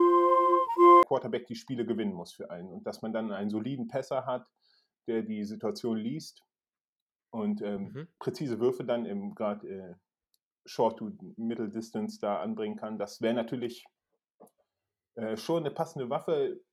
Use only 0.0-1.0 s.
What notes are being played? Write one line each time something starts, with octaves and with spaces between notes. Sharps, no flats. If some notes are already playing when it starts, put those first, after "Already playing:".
Already playing: F4 C5 C6
A#5
F4 C5 C6